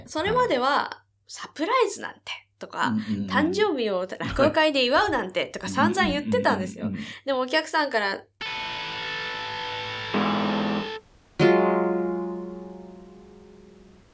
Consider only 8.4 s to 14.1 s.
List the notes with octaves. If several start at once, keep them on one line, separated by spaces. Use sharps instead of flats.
A4 B4
G#2 E3 G#3
F#3 G#3 F4